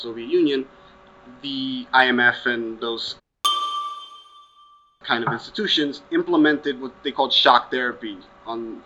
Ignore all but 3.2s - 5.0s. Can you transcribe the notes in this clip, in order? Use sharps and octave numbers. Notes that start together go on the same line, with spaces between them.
D6 G7